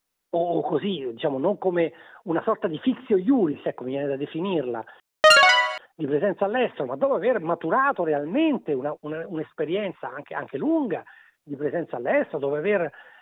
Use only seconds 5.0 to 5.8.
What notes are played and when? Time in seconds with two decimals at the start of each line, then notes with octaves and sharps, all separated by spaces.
5.24 D#5
5.30 F6
5.37 C#5
5.43 F#5
5.49 B5